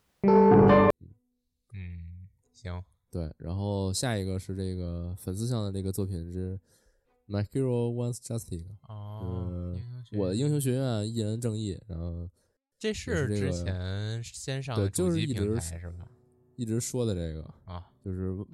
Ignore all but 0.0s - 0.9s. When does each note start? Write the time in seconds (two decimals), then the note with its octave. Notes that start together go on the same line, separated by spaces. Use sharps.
0.24 G3 A4
0.51 G1 G#4
0.69 D5 C6